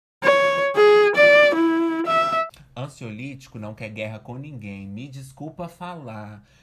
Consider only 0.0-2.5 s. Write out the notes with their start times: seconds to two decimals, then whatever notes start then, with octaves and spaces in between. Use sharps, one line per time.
0.24 C#5
0.76 G#4
1.16 D5
1.55 E4
2.07 E5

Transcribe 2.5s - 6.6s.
ansiolítico não quer guerra com ninguém. Me desculpa falar.